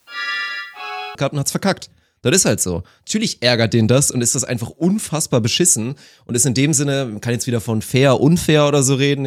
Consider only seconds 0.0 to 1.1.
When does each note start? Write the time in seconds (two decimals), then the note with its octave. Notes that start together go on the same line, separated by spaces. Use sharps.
0.10 D6 F6 G#6 A6 B6
0.75 G#4 F#5 G#5 C#6 E6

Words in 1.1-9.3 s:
gehabt und hat's verkackt. Das ist halt so. Natürlich ärgert den das und ist das einfach unfassbar beschissen und ist in dem Sinne, man kann jetzt wieder von fair, unfair oder so reden.